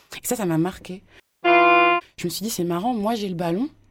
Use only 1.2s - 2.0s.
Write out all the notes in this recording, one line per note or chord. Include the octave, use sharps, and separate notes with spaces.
E3 F4